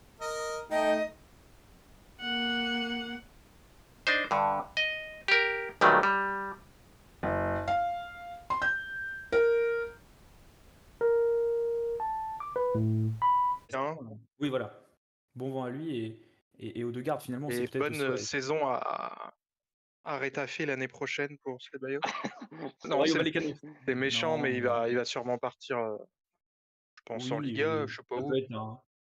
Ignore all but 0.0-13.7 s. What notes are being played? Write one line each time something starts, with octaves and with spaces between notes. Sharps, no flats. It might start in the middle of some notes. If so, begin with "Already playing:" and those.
A#4 D#5
A3 D#4 A4 D#5 G5
A#3 F#5
D4 D#4 C5
G2 D3
D#5
G4 A#4
B1 A#2 D#3 F#3 G3 A3
G3
F#1
F5
C6
G6
A#4
A#4
A5
D6
B4
A2
B5